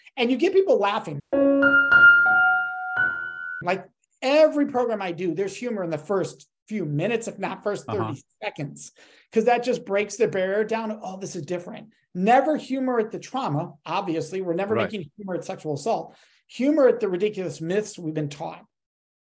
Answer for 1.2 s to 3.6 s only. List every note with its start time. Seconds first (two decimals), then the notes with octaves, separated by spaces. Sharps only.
1.33 C#4
1.62 F6
1.92 F6
2.26 F#5
2.97 F#6